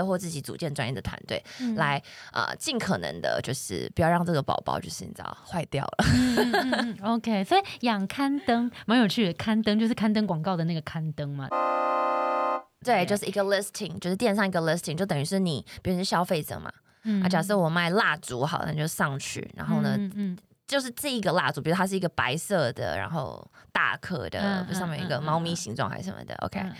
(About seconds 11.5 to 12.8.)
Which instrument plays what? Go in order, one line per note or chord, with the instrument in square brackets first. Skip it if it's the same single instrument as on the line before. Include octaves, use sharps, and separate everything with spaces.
[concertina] C4 D4 F4 D#5